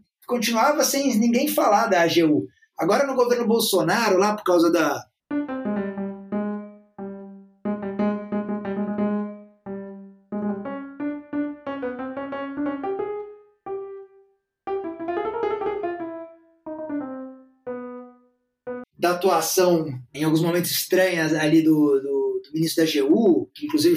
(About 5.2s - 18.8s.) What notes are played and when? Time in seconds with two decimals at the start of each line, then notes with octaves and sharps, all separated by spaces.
5.31 D4
5.48 C4
5.65 G#3
5.76 G3
5.97 G3
6.32 G#3
6.98 G3
7.65 G#3
7.82 G3
7.99 G#3
8.32 G#3
8.49 G#3
8.65 G3
8.77 G#3
8.87 G#3
8.98 G#3
9.66 G3
10.32 G#3
10.42 G#3
10.49 G3
10.65 C#4
11.00 D4
11.33 D4
11.67 C#4
11.82 B3
11.99 C4
12.17 C#4
12.32 C#4
12.57 D4
12.66 C#4
12.83 G4
12.99 G#4
13.66 G4
14.67 G4
14.84 E4
15.00 E4
15.08 F4
15.17 G#4
15.25 A4
15.34 A#4
15.43 G#4
15.50 A4
15.61 G4
15.66 G#4
15.83 F4
16.00 E4
16.66 D#4
16.78 D#4
16.89 D4
17.00 C4
17.67 B3
18.67 B3